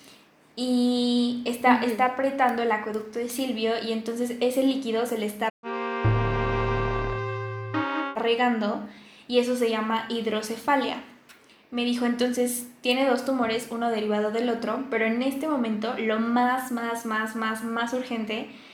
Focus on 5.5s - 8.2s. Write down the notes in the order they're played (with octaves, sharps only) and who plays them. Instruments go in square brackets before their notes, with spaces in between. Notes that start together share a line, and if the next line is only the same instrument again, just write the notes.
[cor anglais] A#3 [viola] G4 C5
[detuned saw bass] D1 [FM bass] A2
[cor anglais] C#4 [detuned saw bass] D#4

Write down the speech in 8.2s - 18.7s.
regando y eso se llama hidrocefalia me dijo entonces tiene dos tumores, uno derivado del otro, pero en este momento lo más, más, más, más, más urgente